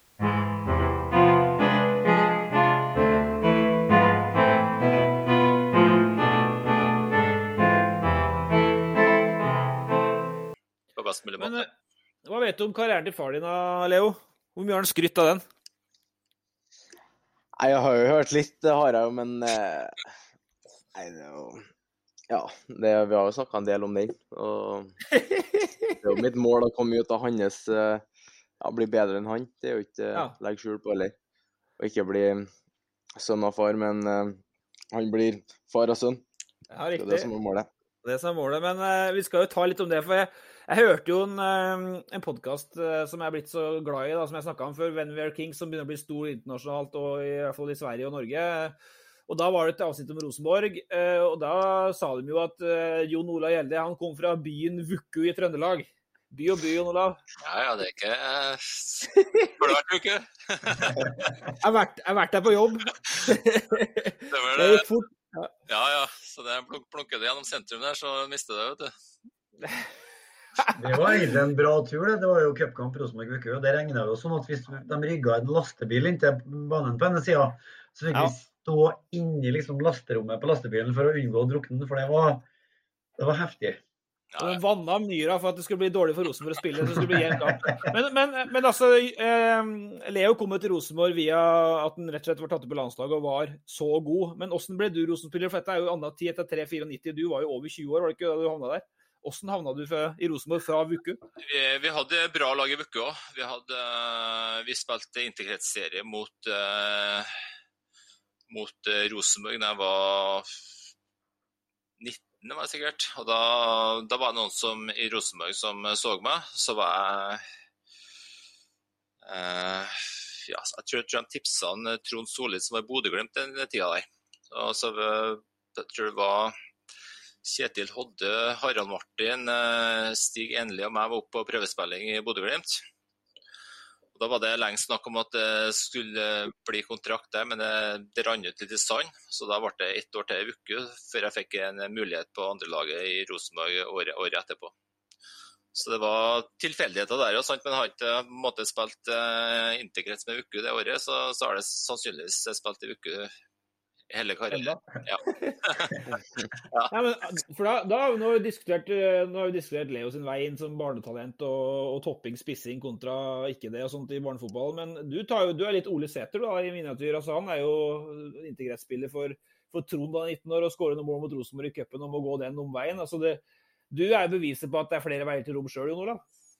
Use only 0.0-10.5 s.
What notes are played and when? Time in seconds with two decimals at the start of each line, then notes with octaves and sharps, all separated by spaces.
0.20 G#2 E3 G#3
0.65 E2 C3 E3
1.12 C3 F3 B3 F4
1.58 C3 G#3 D4 G#4 B4
2.04 F3 G#3 D4 G#4
2.50 C3 G#3 D4 F4
2.95 D2 D3 A3 C4
3.41 E3 A3 E4 B4
3.88 G#2 F3 G#3 B3 F4
4.34 A2 E3 A3 C4
4.80 B2 B3 E4 B4
5.27 B2 B3 F4 B4
5.72 A2 F3 G#3
6.18 B2 A3 D4 G#4
6.64 B2 A3 D4 G#4
7.10 G#2 G#3 D4 A4
7.56 G#2 E3 G#3 C4 F4
8.02 E2 C3 E3
8.48 E3 A3 E4
8.94 E3 G#3 C4 E4 A4
9.40 C3 E3 G#3
9.87 E3 A3 C4